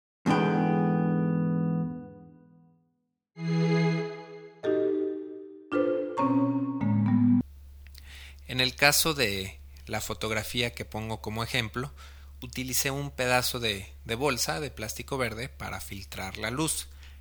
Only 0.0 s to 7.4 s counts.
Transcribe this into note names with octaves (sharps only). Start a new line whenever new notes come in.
E2 G#2 D3 B3 G5
E3 G#4 C7
D#4 F#4 G4 A4 D#5
D4 F4 A4 B4 C5
B2 C4 C#4 C#5 A#5 C#6
A2 D3 G#3 A#3
G3 B3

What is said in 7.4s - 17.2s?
En el caso de la fotografía que pongo como ejemplo, utilicé un pedazo de, bolsa de plástico verde para filtrar la luz.